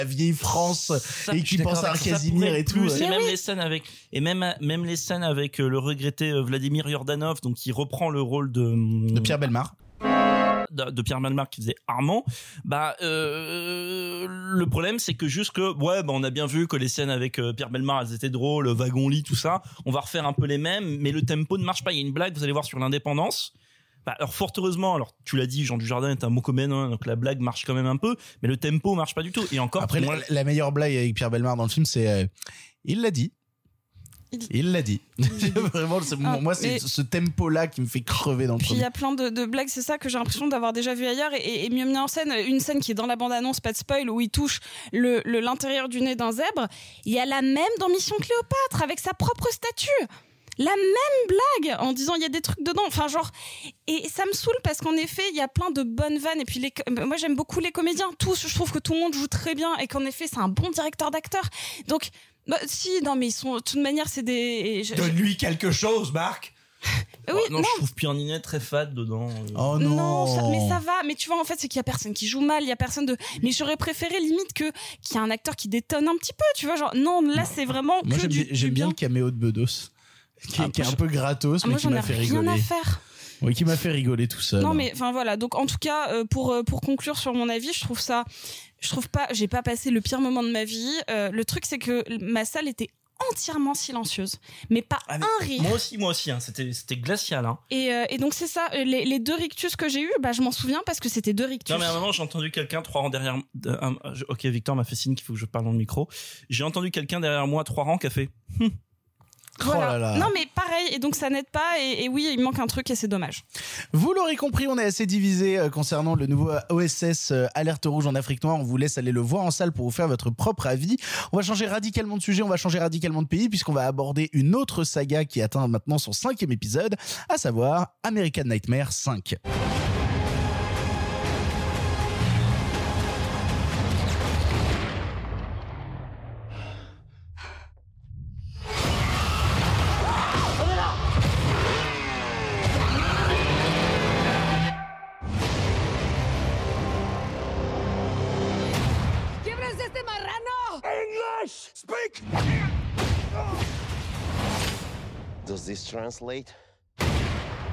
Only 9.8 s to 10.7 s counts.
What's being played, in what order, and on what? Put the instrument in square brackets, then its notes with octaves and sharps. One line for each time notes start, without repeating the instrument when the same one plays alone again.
[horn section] D3 B3 C4 [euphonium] G#3 [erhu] C#5 [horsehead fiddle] E5 F5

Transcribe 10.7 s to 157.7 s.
de, de Pierre Malmar qui faisait Armand. Bah, euh, le problème, c'est que juste que, ouais, bah, on a bien vu que les scènes avec euh, Pierre Belmar, elles étaient drôles, wagon lit, tout ça. On va refaire un peu les mêmes, mais le tempo ne marche pas. Il y a une blague, vous allez voir sur l'indépendance. Bah, alors fort heureusement, alors tu l'as dit, Jean Dujardin est un mot commun, hein, donc la blague marche quand même un peu, mais le tempo marche pas du tout. Et encore, Après, moi, la, la meilleure blague avec Pierre Belmar dans le film, c'est euh, il l'a dit. Il l'a dit. Vraiment, c'est- Ah, moi, c'est ce tempo-là qui me fait crever dans le Puis il y a plein de, de blagues, c'est ça que j'ai l'impression d'avoir déjà vu ailleurs et, mieux mis en scène. Une scène qui est dans la bande-annonce, pas de spoil, où il touche le le- l'intérieur du nez d'un zèbre. Il y a la même dans Mission Cléopâtre avec sa propre statue. La même blague en disant il y a des trucs dedans. Enfin genre et ça me saoule parce qu'en effet il y a plein de bonnes vannes et puis les, moi j'aime beaucoup les comédiens tous. Je trouve que tout le monde joue très bien et qu'en effet c'est un bon directeur d'acteurs. Donc bah, si non mais ils sont de toute manière c'est des. je- je- Donne-lui quelque chose, Marc. oui Oh, non, je trouve Pierre Ninet très fade dedans. euh. Oh non. ça- mais ça va. Mais tu vois, en fait, c'est qu'il y a personne qui joue mal, il y a personne de. Mais j'aurais préféré limite que qu'il y a un acteur qui détonne un petit peu. Tu vois, genre non, là c'est vraiment Moi, que j'aime du, bien- j'aime du bien le caméo de Bedos. Qui, Ah, qui est un peu gratos, Ah, mais moi qui j'en ai m'a fait rien rigoler. à faire. Oui, qui m'a fait rigoler tout seul. Non mais enfin voilà. Donc en tout cas, euh, pour euh, pour conclure sur mon avis, je trouve ça, je trouve pas, j'ai pas passé le pire moment de ma vie. Euh, le truc c'est que ma salle était entièrement silencieuse, mais pas Ah, mais un rire. Moi aussi, moi aussi, hein, c'était c'était glacial. Hein. Et, euh, et donc c'est ça, euh, les, les deux rictus que j'ai eu, bah je m'en souviens parce que c'était deux rictus. Non mais à un moment j'ai entendu quelqu'un trois rangs derrière. un- je- ok Victor m'a fait signe qu'il faut que je parle dans le micro. J'ai entendu quelqu'un derrière moi trois rangs qui a fait. Hum. Voilà. Oh là là. Non mais pareil, et donc ça n'aide pas, et, et oui, il manque un truc et c'est dommage. Vous l'aurez compris, on est assez divisé euh, concernant le nouveau OSS euh, Alerte Rouge en Afrique Noire. On vous laisse aller le voir en salle pour vous faire votre propre avis. On va changer radicalement de sujet, on va changer radicalement de pays puisqu'on va aborder une autre saga qui atteint maintenant son cinquième épisode, à savoir American Nightmare 5. This translate?